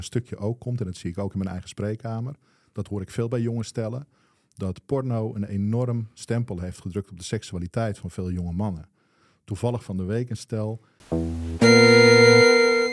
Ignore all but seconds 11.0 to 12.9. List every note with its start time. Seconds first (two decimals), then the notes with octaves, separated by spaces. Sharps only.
11.12 E2
11.61 A#2 B3 A#4 C7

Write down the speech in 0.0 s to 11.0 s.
stukje ook komt. En dat zie ik ook in mijn eigen spreekkamer. Dat hoor ik veel bij jonge stellen. Dat porno een enorm stempel heeft gedrukt op de seksualiteit van veel jonge mannen toevallig van de week een stel.